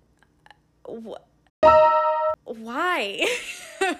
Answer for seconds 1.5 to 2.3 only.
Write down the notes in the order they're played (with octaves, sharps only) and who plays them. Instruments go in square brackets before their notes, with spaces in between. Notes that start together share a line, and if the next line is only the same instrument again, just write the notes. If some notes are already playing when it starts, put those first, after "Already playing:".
[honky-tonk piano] D#5 A#5 E6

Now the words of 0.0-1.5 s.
What?